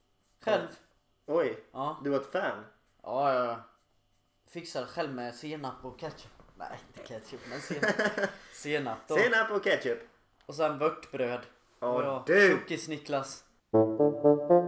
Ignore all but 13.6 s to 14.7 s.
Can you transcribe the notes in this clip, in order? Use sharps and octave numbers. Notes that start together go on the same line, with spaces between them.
A2
D3
D3
F3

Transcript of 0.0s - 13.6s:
Själv. Oj, Ja. du var ett fan. Ja, jag fixade själv med senap och ketchup. Nej, inte ketchup, men senap. senap då. Senap och ketchup. Och sen vörtbröd. Ja, och jag, du. Tjockis-Niklas,